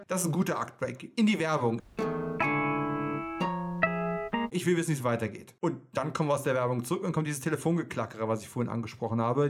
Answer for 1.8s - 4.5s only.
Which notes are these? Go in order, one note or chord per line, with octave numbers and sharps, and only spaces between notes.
E2 D#3 A3
C#2 A2 D3 E4 G#5 C#6
F3 C#5 A#5
G#4 E5
G#3 A#3 A#5